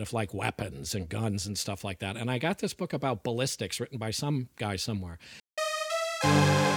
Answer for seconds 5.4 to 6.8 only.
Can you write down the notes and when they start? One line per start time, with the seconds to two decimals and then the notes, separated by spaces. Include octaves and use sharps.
5.58 D#5
5.90 E5
6.21 G2 D3 C5 G#5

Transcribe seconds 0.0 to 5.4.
of like weapons and guns and stuff like that. And I got this book about ballistics written by some guy somewhere.